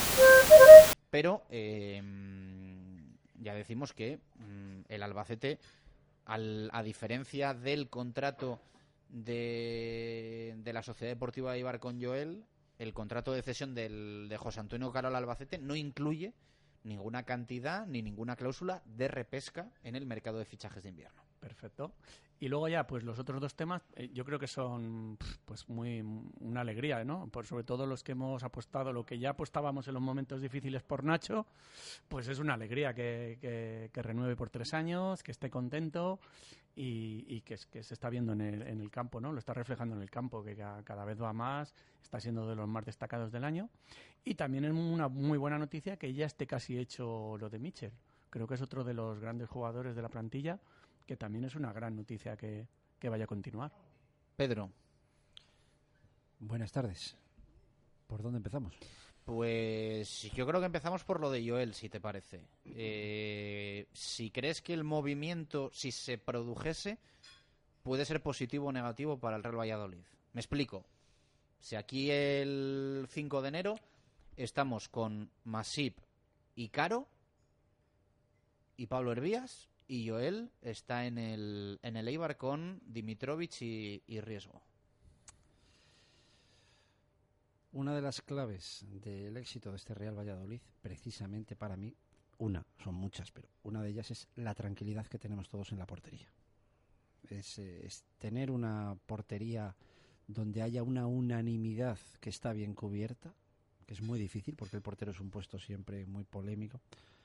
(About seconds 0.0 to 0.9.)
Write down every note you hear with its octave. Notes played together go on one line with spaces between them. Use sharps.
C5
D#5
C5
D#5